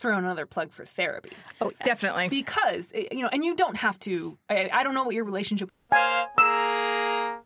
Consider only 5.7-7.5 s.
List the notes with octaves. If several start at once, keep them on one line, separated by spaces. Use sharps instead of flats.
A#3 C5 F5 G#5
A#3 G#4 A#5 E6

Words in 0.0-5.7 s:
throw another plug for therapy. Oh yes. Definitely. Because eh, you know, and you don't have to. I, I don't know what your relationship